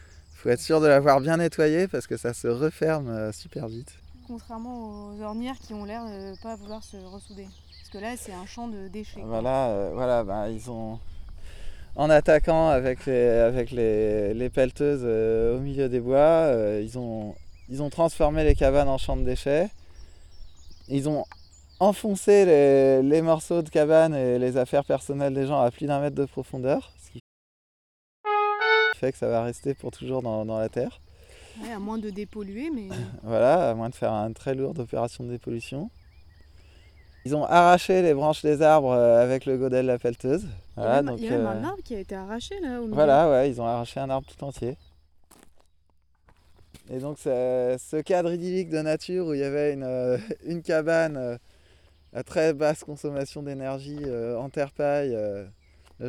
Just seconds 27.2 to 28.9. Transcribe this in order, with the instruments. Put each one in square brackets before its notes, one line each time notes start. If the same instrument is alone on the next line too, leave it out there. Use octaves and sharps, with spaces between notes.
[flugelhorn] G#4
[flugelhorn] A4 [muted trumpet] F#5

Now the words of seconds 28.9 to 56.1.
fait que ça va rester pour toujours dans, dans la terre. Ouais, à moins de dépolluer, mais Voilà, à moins de faire une très lourde opération de dépollution. Ils ont arraché les branches des arbres euh, avec le godel de la pelleteuse. il y a même, donc, il y a même euh, un arbre qui a été arraché là au milieu. Voilà, ouais, ils ont arraché un arbre tout entier. Et donc ce cadre idyllique de nature où il y avait une, euh, cabane euh, à très basse consommation d'énergie euh, en terre-paille, euh, le